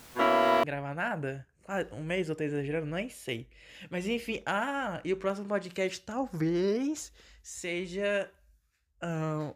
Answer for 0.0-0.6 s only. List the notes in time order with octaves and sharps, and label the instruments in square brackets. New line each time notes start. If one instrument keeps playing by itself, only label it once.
[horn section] B2 A#3 C#4 E4